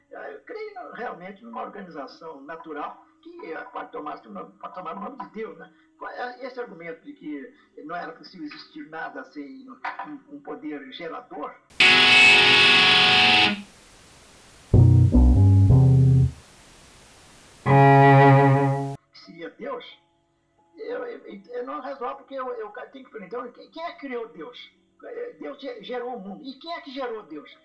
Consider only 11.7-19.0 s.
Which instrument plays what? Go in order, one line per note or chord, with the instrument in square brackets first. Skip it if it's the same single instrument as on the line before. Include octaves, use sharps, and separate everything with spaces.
[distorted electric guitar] G#3 F#4
[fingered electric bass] F#2 B2 D#3
B1 B3 D4
G2 C#4
E2 C3
[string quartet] C#3